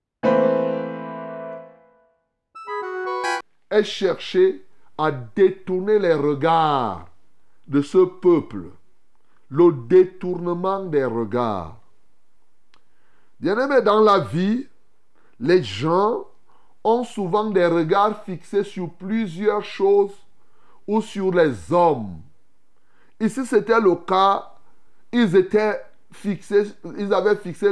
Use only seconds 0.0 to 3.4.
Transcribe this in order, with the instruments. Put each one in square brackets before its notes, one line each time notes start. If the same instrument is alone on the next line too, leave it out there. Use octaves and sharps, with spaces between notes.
[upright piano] E3 A3 A#3 C4 B4 C5
[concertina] E6
[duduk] G#4 [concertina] B5
[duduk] F#4 [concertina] F#5
[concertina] B4 C#6
[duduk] F4 [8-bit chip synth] G5 G#5 B5